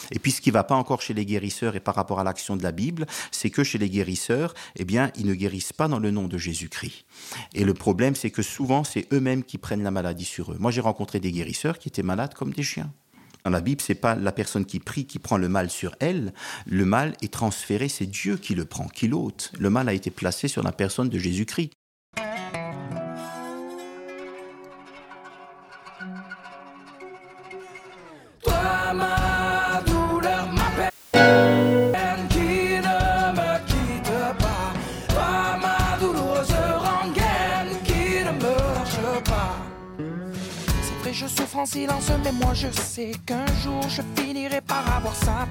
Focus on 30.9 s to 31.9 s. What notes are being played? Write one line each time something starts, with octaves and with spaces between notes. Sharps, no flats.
G2 A#2 B3 F#5 G#5